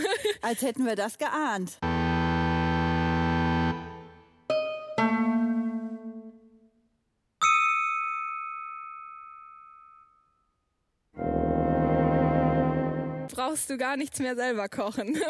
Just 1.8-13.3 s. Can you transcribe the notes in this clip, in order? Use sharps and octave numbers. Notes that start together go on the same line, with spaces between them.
E2 B3 A4 G5
D#5
A3 A#3
D#6 E6 C#7 D#7
E1 D2 D#3 C4 A#4 F5